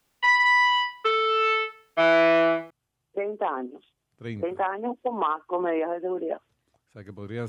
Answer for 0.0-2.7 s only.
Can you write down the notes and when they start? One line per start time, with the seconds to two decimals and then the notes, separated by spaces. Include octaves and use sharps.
0.23 B5
1.05 A4
1.98 E3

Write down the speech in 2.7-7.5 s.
30 años. 30. años o más con medidas de seguridad. O sea, que podrían